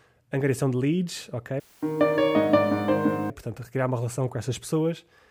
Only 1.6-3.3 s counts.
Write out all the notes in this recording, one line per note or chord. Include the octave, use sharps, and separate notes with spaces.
D#3
D#3 D5
D#3 C#5
G#2 D#5
G#2 D5
G#2
D#3 C5
G#2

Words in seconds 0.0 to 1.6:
angariação de leads, ok?